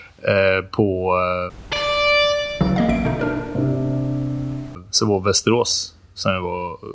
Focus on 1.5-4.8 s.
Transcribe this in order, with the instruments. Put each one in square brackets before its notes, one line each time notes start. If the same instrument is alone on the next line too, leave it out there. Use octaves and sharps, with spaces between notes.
[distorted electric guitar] D5
[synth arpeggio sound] C2 C#3 E3 F#3
A#3 D#5 F5
A1 F#3 E5 D7
B2 D3 D#4
D4 A#4 D5
[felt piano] C3 D4